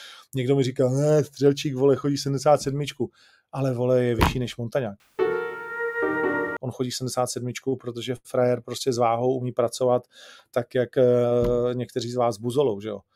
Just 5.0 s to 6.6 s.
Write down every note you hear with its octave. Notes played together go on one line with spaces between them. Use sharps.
F#4 A4 A#4
D#4 G4
D4 F#4